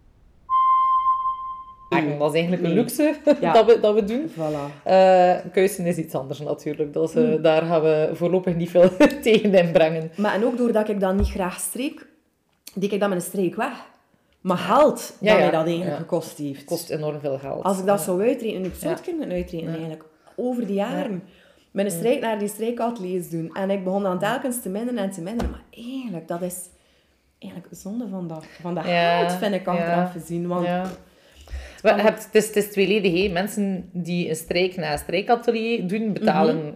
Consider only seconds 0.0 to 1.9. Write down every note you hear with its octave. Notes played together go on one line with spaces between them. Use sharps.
C6